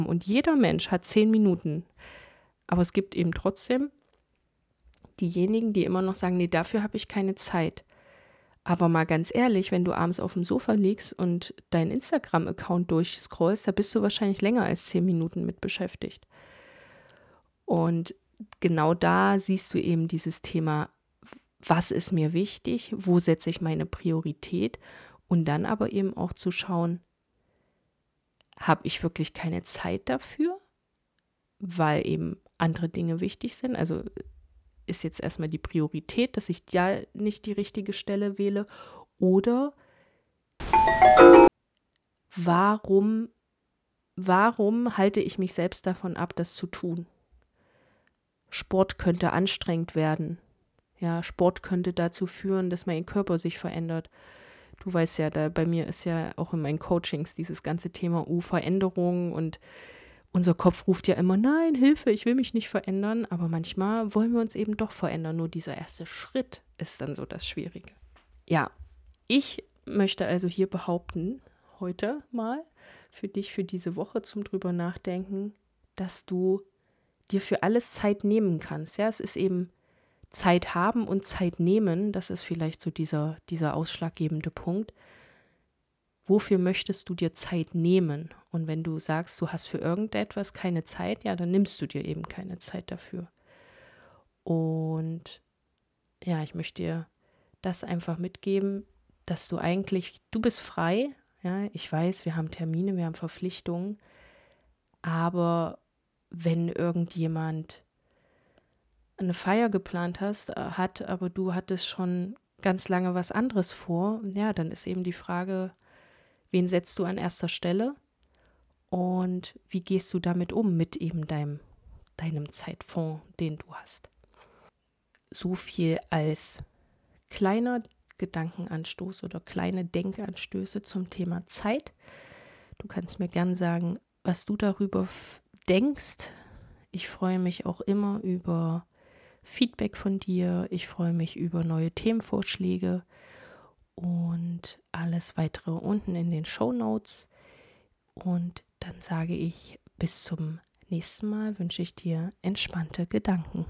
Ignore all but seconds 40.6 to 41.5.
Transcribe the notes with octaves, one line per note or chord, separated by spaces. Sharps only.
A5
E5
D#5 F#5
D4 F4 A#4 C5 D#6 E6
E4 G#4 G#5 A#5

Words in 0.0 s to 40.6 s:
Und jeder Mensch hat zehn Minuten. Aber es gibt eben trotzdem diejenigen, die immer noch sagen, nee, dafür habe ich keine Zeit. Aber mal ganz ehrlich, wenn du abends auf dem Sofa liegst und deinen Instagram-Account durchscrollst, da bist du wahrscheinlich länger als zehn Minuten mit beschäftigt. Und genau da siehst du eben dieses Thema, was ist mir wichtig, wo setze ich meine Priorität und dann aber eben auch zu schauen, habe ich wirklich keine Zeit dafür, weil eben andere Dinge wichtig sind. Also ist jetzt erstmal die Priorität, dass ich ja nicht die richtige Stelle wähle oder